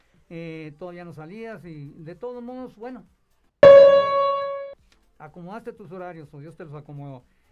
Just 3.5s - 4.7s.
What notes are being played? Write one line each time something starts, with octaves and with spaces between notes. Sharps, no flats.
C#5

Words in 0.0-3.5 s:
Eh, todavía no salías y de todos modos, bueno,